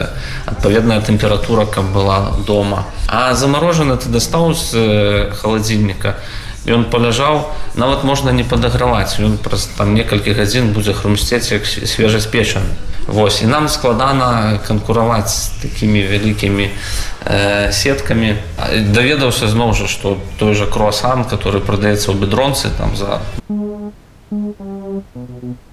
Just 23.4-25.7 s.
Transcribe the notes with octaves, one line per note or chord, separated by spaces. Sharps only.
G#3
G#3
G3
B2
B2
B2